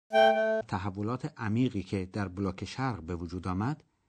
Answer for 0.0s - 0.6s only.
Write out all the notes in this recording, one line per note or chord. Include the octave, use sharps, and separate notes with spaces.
A3 G5
A3